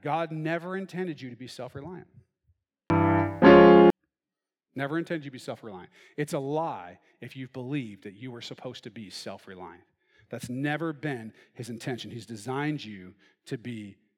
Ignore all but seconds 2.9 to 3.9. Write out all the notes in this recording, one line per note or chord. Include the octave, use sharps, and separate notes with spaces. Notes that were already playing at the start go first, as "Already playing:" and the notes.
Already playing: G2 E3 G3
F3 G#3 C#4 F4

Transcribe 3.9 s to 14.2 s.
Never intended you to be self reliant. It's a lie if you've believed that you were supposed to be self reliant. That's never been his intention. He's designed you to be